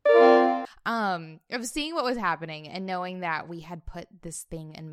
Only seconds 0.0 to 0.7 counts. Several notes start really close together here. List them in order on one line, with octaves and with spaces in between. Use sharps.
D5 A#4 F4 C4